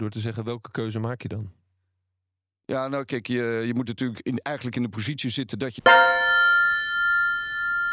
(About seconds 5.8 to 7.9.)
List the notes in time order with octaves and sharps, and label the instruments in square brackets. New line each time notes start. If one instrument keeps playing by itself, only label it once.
[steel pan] C5 F5 A#5 [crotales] F6 A6